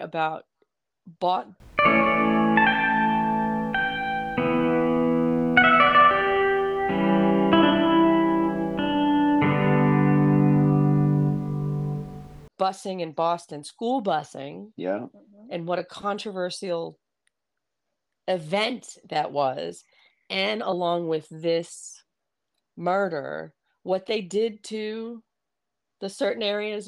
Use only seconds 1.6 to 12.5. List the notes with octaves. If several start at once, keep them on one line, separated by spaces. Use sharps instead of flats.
D5
E3 A3 C#4 C#5
D5
A5
G5
A5
G5
E3 B3
F#5
E5
D5
D5
G4
E3 G3 C#4
E4
D4
E4
D4
D3 G3 B3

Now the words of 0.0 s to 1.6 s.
about bought